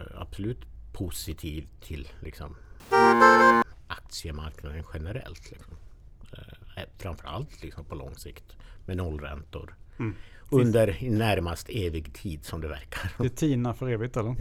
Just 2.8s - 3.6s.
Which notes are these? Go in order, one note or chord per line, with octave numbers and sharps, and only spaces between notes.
A#2 G4 A#4
A4 C5
C5